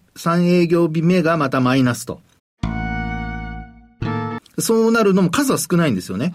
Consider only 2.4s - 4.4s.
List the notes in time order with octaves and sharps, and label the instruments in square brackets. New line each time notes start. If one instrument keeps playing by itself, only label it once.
[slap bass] A1 [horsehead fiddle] A#3 F#5
[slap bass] A2 D#3 [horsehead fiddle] A#3 A4